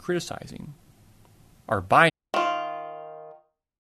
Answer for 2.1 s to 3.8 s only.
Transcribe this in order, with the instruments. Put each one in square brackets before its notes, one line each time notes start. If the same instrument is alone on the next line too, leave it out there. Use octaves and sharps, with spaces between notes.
[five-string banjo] D#3 F4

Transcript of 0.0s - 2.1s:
criticizing or by